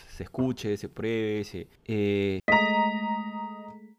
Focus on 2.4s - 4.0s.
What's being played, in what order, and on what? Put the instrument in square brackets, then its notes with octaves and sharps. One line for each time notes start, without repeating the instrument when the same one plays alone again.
[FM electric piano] G#3 A3 [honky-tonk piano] D#5 A#5 [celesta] B6